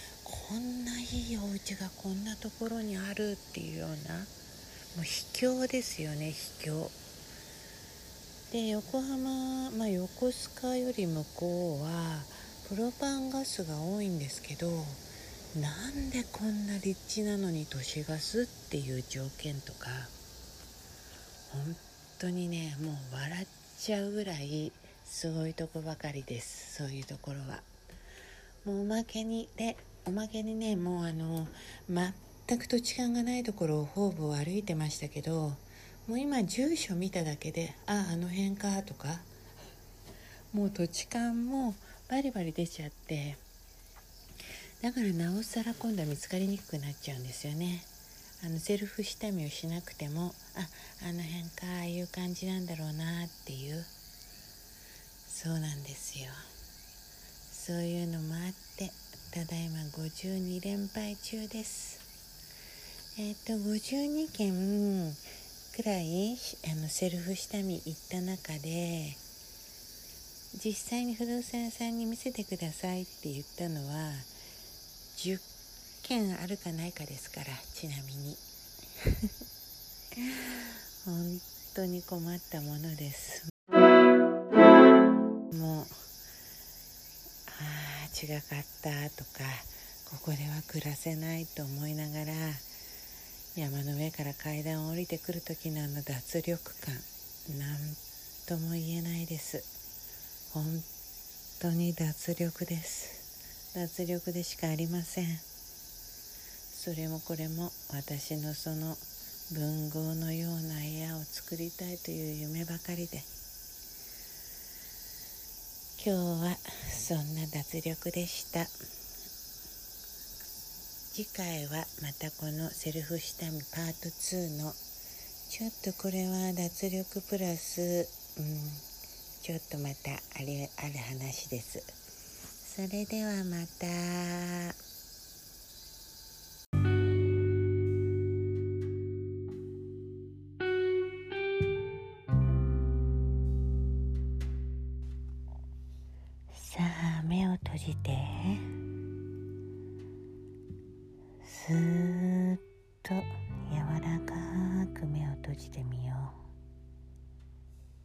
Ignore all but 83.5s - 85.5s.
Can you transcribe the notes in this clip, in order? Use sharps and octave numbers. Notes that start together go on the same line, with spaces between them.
F#3 B3 E4
F#3 A3 C4 E4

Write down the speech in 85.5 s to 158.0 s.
もうああ違かったとかここでは暮らせないと思いながら山の上から階段を降りてくる時のあの脱力感何とも言えないです。本当に脱力です。脱力でしかありません。それもこれも私のその文豪のような部屋を作りたいという夢ばかりで今日はそんな脱力でした。次回はまたこのセルフ下見パート2の ちょっとこれは脱力プラス、うん、ちょっとまたあれある話です。それではまた。じてみよ